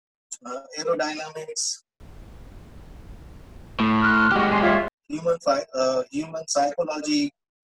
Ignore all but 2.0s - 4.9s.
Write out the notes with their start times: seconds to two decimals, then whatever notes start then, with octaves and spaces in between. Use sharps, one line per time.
3.80 A2
4.01 C6 F6 F#6
4.32 G#3 F#4 G4
4.49 G#5 C6
4.61 F4 C#5 E5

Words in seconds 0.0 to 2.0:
aerodynamics,